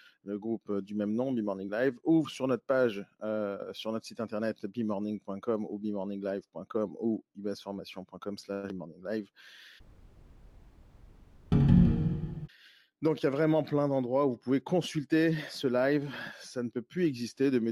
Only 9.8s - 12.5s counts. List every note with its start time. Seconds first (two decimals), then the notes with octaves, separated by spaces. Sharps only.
11.52 C#3
11.60 C4
11.68 F3
11.77 F4
11.85 D#3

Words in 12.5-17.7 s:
Donc il y a vraiment plein d'endroits où vous pouvez consulter ce live. Ça ne peut plus exister de me